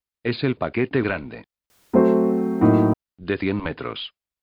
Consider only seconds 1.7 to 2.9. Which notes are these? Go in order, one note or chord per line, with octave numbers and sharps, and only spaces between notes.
F#3 A3 C4 F#4 C5
A2 F#3 A#3 D#4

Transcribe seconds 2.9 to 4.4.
De 100 metros.